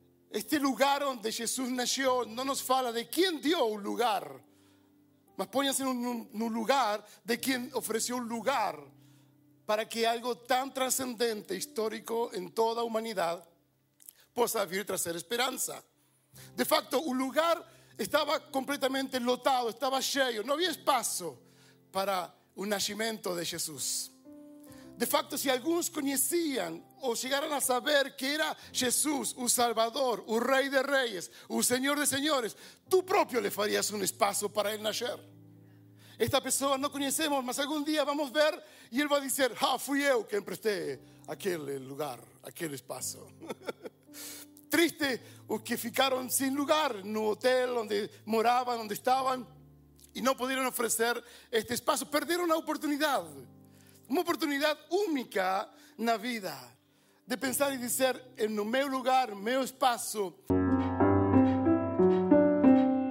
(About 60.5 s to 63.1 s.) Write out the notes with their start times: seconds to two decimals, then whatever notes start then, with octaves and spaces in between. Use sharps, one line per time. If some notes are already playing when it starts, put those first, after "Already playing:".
Already playing: F#2
60.67 C4
61.00 G2
61.33 C4
61.65 E4
61.98 F#3
62.31 D4
62.64 C4